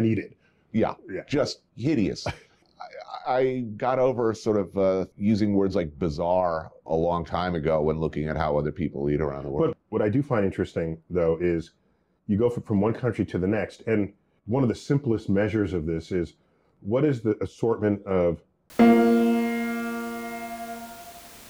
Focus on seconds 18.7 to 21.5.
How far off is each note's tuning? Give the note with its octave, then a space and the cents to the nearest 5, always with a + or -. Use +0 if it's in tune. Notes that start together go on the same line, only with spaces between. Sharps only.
A#3 +0 F4 -25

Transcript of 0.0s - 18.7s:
Then eat it. Yeah, Yeah. just hideous. I, I got over sort of uh, using words like bizarre a long time ago when looking at how other people eat around the world. But what I do find interesting though is you go from one country to the next, and one of the simplest measures of this is what is the assortment of